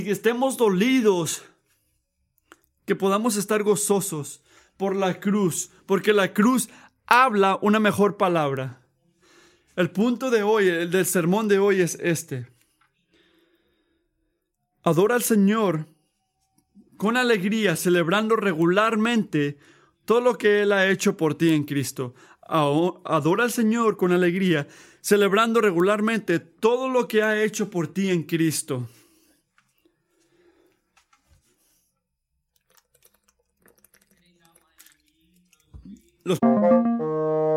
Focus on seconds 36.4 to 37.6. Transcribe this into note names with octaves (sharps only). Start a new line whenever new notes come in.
C3 A#3
G#3
F3
A#3
A#3
D#3